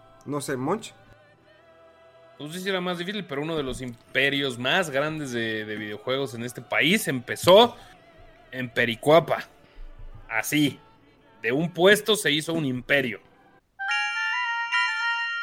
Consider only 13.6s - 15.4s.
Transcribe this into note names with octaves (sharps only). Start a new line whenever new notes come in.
G5
G#5 F6 A#6 D7 F7
A5
B5
A#5
B5 F6 A#6 D7 F7
A5
A#5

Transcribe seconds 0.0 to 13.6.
No sé, Monch. No sé si era más difícil, pero uno de los imperios más grandes de, de videojuegos en este país empezó en Pericuapa. Así. De un puesto se hizo un imperio.